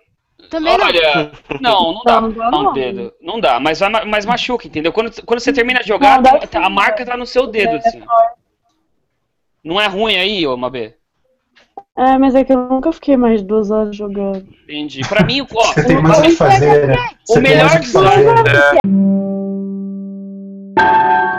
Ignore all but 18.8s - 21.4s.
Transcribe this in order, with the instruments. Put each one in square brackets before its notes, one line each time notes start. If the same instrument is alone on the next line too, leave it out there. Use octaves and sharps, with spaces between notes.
[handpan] G3
[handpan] F#4 [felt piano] A5 G6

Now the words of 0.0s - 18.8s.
Também não. Olha, não, não dá Não, pra cortar um dedo. Não dá, mas, vai, ma- mas machuca, entendeu? Quando, quando você termina de jogar, Não, sim, a marca tá no seu dedo, É, assim. Não é ruim aí, ô Mabê? É, mas é que eu nunca fiquei mais de duas horas jogando. Entendi. Pra mim, ó, Você tem mais o que fazer, né? Melhor mais o que fazer. né?